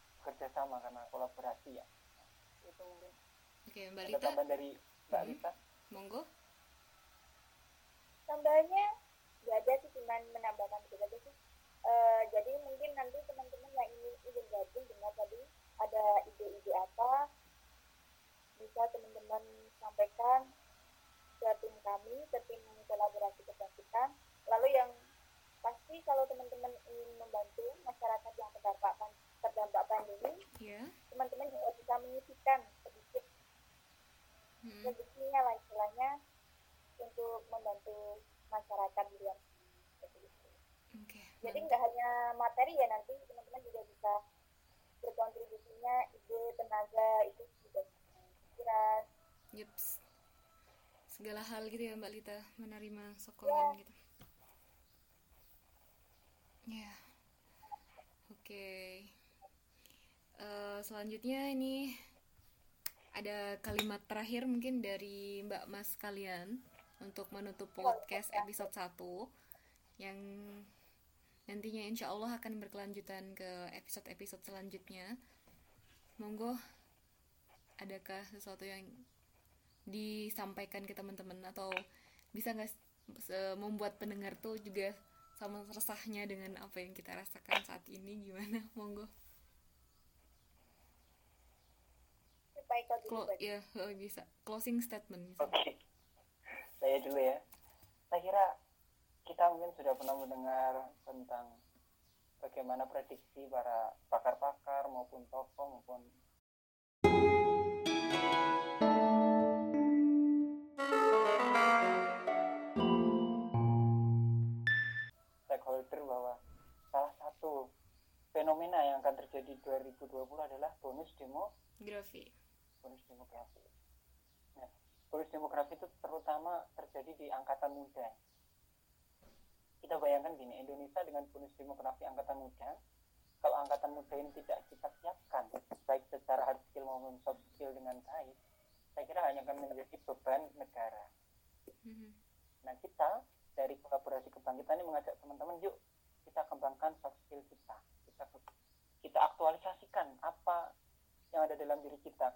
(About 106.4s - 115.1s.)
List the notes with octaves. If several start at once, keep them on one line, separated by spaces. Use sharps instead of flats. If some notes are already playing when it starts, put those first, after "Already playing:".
G#4
E4 G#5 D6
B4 C#5 E5 F#5
G#5
A3 D#4 A4 D5 E5 A5
D4
C#4
A4
A3
G#3
B3
A#3
F#3
D4 E5 F#5
F3 A3 A#3 G4 C5 B5
A#2
A6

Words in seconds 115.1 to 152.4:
stakeholder bahwa salah satu fenomena yang akan terjadi 2020 adalah bonus demografi. Bonus demografi. Nah, bonus demografi itu terutama terjadi di angkatan muda. Kita bayangkan gini, Indonesia dengan bonus demografi angkatan muda, kalau angkatan muda ini tidak kita siapkan, baik secara hard skill maupun soft skill dengan baik, saya kira hanya akan menjadi beban negara. Mm-hmm. Nah kita dari kolaborasi kebangkitan ini mengajak teman-teman, yuk kita kembangkan soft skill kita, kita kita aktualisasikan apa yang ada dalam diri kita.